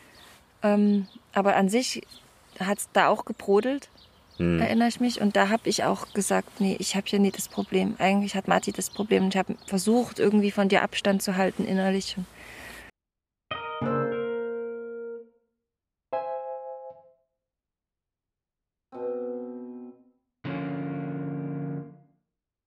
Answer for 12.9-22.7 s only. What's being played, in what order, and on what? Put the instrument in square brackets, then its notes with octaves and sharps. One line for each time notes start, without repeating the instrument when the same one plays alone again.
[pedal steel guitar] A#4 D#5
[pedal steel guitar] C#3 D4 E6 [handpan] A#3 C5
[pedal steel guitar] A#4
[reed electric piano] C5 E5 G#5
[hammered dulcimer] B2 C4
[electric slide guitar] D3 F3 A#3 C#4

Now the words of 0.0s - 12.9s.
Ähm, aber an sich hat es da auch gebrodelt, mhm. erinnere ich mich. Und da habe ich auch gesagt, nee, ich habe hier nie das Problem. Eigentlich hat Marti das Problem und ich habe versucht, irgendwie von dir Abstand zu halten innerlich. Und